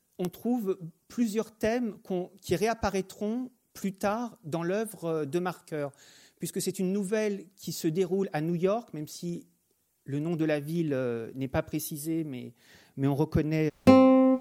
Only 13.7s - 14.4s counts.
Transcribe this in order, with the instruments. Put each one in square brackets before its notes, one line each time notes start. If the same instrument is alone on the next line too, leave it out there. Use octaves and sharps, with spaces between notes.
[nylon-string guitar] C4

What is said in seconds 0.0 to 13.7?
on trouve plusieurs thèmes qui réapparaîtront plus tard dans l'œuvre de Marker, puisque c'est une nouvelle qui se déroule à New York, même si le nom de la ville euh, n'est pas précisé, mais, on reconnaît